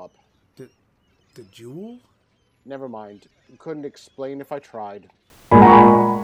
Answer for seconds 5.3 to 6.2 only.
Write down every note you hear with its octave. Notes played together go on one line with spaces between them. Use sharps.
A#2 G#3 G#5 B5
F#5 A#5
C#6
G#5 B5